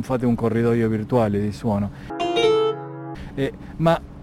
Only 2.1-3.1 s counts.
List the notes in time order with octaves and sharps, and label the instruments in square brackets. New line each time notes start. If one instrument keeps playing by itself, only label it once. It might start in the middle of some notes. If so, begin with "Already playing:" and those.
Already playing: [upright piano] C#3 E3
[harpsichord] F4
A#4
A4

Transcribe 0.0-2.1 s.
è fatto un corridoio virtuale di suono.